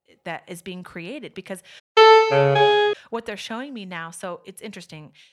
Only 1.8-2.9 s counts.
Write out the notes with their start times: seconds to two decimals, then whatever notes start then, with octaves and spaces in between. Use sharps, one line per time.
1.97 A4
2.31 C#3
2.55 G#4